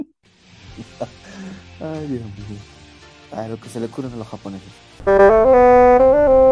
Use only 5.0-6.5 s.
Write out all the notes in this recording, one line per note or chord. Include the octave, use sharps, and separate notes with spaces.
G3
G3
A3
C4
B3
C4
D4
C4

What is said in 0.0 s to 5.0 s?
Ay, Dios mío. Ay, lo que se le ocurre a los japoneses.